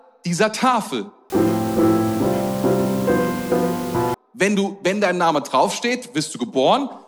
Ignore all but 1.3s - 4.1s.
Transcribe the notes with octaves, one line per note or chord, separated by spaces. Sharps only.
A2 F3 C4 E4 G4
A2 F3 C4 E4 G4
C3 G3 C4 F4
C3 G3 C4 F4
F3 B3 F4 C5
F3 B3 F4 C5
B2 B3 F4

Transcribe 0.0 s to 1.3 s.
dieser Tafel.